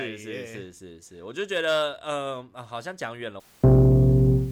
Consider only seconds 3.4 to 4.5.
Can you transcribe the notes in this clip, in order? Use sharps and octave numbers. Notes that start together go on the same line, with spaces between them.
A#1 C3